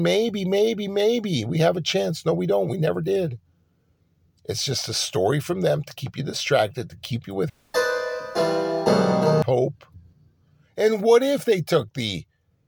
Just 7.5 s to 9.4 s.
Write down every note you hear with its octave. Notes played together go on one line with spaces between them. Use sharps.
B4 C5 D5 D#5 A5
E3 G3 F4
G#2 B2 D3 F#3 G3
D#2 D#3